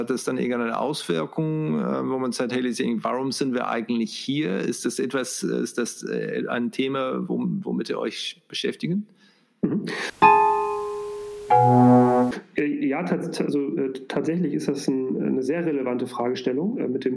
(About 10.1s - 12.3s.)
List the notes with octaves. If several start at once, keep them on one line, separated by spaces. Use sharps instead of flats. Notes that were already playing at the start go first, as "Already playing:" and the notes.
G#4 A5 C6 D#7
B2 B4 F#5 G#5